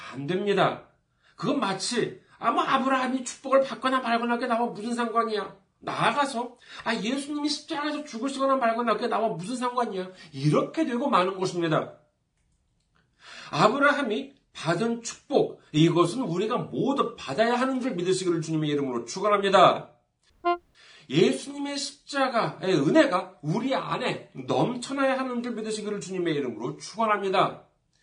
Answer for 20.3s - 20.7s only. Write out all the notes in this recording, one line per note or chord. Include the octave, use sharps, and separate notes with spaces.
F4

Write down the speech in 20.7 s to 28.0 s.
예수님의 십자가의 은혜가 우리 안에 넘쳐나야 하는 줄 믿으시기를 주님의 이름으로 축원합니다.